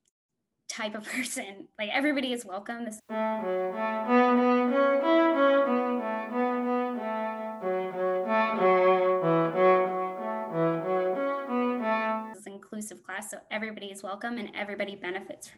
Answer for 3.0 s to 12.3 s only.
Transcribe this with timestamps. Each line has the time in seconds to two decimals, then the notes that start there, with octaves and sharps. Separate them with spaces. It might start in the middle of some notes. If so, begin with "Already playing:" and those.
3.10 A3
3.43 F#3
3.74 A3
4.07 B3
4.39 B3
4.71 C#4
5.03 E4
5.36 C#4
5.67 B3
6.01 A3
6.32 B3
6.65 B3
6.97 A3
7.62 F#3
7.93 F#3
8.27 A3
8.58 F#3
9.22 E3
9.55 F#3
9.87 F#3
10.19 A3
10.52 E3
10.84 F#3
11.16 C#4
11.48 B3
11.81 A3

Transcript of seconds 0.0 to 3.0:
type of person. Like everybody is welcome. This